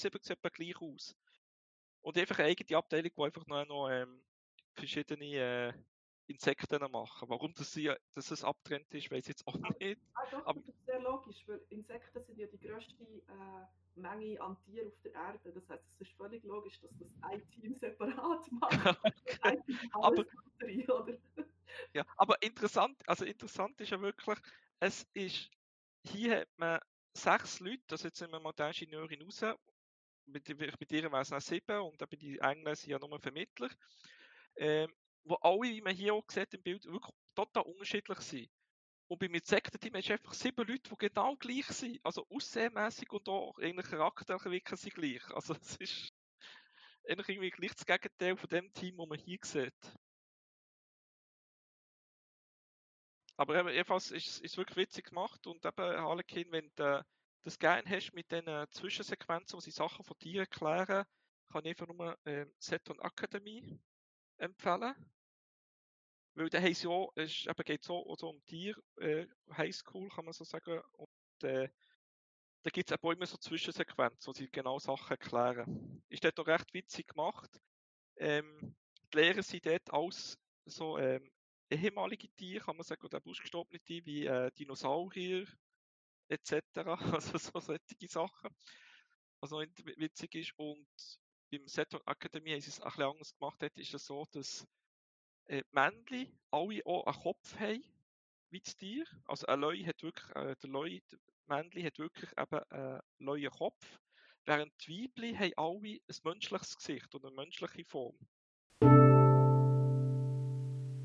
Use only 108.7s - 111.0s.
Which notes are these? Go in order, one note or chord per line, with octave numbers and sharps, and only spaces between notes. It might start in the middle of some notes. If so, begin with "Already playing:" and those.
C3 D4 A4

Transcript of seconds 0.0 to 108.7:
sieben sehen gleich aus. Und einfach eine eigene Abteilung, die einfach noch, noch ähm, verschiedene äh, Insekten machen. Warum das, sie, dass es abtrennt ist, weiß ich jetzt auch nicht. Ah, doch, Aber- das ist sehr logisch, weil Insekten sind ja die grösste äh, Menge an Tieren auf der Erde. Das heißt, es ist völlig logisch, dass das ein Team separat macht. Team Aber-? Ja, aber interessant, also interessant ist ja wirklich, es ist, hier hat man sechs Leute, also jetzt sind wir mal die Ingenieurin raus, mit, mit ihr wären es noch sieben und bei den Englern sind ja nur Vermittler, ähm, wo alle, wie man hier auch sieht im Bild, wirklich total unterschiedlich sind. Und beim Insektenteam hast du einfach sieben Leute, die genau gleich sind. Also aussehmässig und auch eigentlich charakterlich sie gleich. Also es ist eigentlich irgendwie gleich das Gegenteil von dem Team, das man hier sieht. Aber eben, jedenfalls ist es wirklich witzig gemacht und eben, Harlequin, wenn du das gerne hast mit den äh, Zwischensequenzen, wo sie Sachen von Tieren klären, kann ich einfach nur äh, Seton Academy empfehlen. Weil da haben auch, es eben geht so, so um Tier, äh, Highschool kann man so sagen, und äh, da gibt es auch immer so Zwischensequenzen, wo sie genau Sachen erklären. Ist dort auch recht witzig gemacht. Ähm, die Lehrer sind dort alles so ähm, ehemalige Tiere, kann man sagen, oder ausgestorbene Tiere, wie äh, Dinosaurier etc. Also so solche Sachen. Was noch witzig ist. Und beim Saturn Academy haben sie es ein bisschen anders gemacht. Dort ist es so, dass äh, Männchen alle auch einen Kopf haben, wie das Tier. Also ein Leu hat wirklich, äh, der Leu, der Männchen hat wirklich eben einen neuen Kopf. Während die Weibchen haben alle ein menschliches Gesicht und eine menschliche Form.